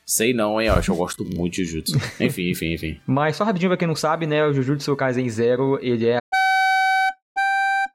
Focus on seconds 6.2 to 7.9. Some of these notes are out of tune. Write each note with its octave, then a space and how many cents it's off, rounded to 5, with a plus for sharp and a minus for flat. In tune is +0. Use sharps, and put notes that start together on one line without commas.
G5 -45
G5 +0